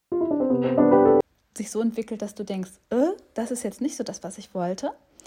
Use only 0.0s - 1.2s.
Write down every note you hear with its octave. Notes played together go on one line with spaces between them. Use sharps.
F4
E4
D4
C4
C3 B3
C4
G3 B3 D4
G4 B4
A4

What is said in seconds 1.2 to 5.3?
sich so entwickelt, dass du denkst, äh, das ist jetzt nicht so das, was ich wollte.